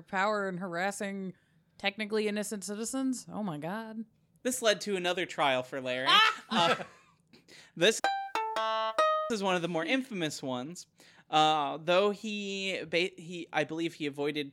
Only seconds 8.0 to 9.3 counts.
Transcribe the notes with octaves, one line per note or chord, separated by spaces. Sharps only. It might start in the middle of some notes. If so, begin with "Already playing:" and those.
G5
A4
A3
D#5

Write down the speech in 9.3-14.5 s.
is one of the more infamous ones. Uh, though he, ba- he, I believe he avoided